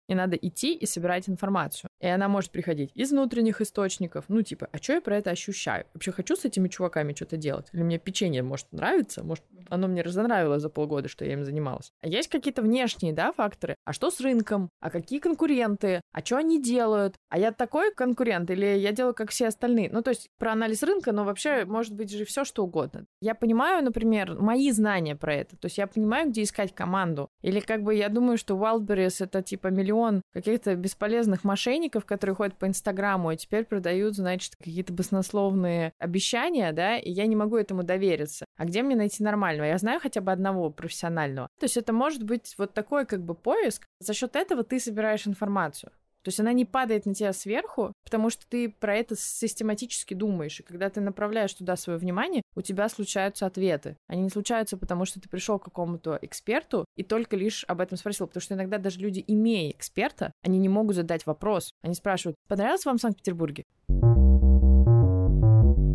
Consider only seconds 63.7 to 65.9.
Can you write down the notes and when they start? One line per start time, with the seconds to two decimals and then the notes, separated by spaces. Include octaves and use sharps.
63.89 F#1
64.02 A#2
64.16 C2
64.42 C2
64.62 C2
64.86 A#2
65.02 F#2
65.28 G1
65.42 A2
65.62 C#2
65.77 G1